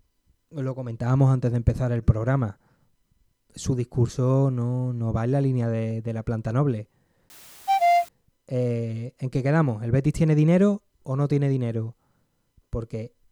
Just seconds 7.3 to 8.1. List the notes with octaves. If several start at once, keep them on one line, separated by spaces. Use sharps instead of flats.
G5
F5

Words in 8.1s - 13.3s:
Eh, ¿En qué quedamos? ¿El Betis tiene dinero o no tiene dinero? Porque